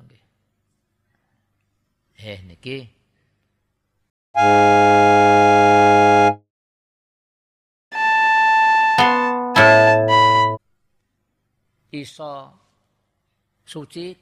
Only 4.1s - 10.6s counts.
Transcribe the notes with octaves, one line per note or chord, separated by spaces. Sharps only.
G#2 F5 G#5
A5
B3 C6
A2 E4 A5
B5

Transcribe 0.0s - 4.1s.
nggih. Eh niki